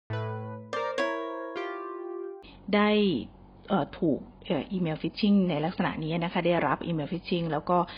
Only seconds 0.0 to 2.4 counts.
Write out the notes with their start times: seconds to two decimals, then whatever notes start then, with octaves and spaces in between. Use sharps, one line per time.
0.10 A2 B4
0.73 A#4 C5 D5
0.98 E4 C#5
1.56 F4 G4